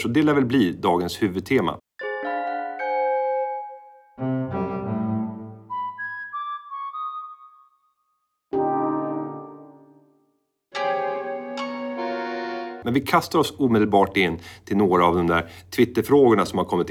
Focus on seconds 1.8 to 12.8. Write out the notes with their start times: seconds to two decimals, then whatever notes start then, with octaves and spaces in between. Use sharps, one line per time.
1.99 G#4 C5 A6
2.23 D4 F5 B5
2.47 F#5
2.79 C5 G#5 G6 C#7
4.18 C3
4.50 F#2 G3
4.83 A2
5.70 B5
5.98 G#6
6.33 D6
6.70 C#6
6.93 D#6
8.53 A#2 D3 C#4 D#4 F4 G4
10.75 G4 G#4 C5 C#5 G5
11.20 B3 C#5
11.57 A#5 C#6
11.98 F4 F#4 A#4